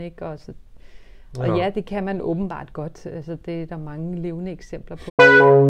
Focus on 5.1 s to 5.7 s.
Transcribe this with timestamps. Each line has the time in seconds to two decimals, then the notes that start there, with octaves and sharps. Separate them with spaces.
5.19 C#3 B4
5.40 C#3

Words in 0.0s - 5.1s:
Ikke? Og så og ja. ja, det kan man åbenbart godt. Altså, det er der mange levende eksempler på.